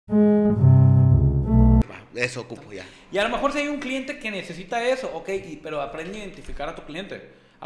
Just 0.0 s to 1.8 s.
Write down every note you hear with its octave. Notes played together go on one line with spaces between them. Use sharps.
G#3
G2 C3
C#2
B1 A3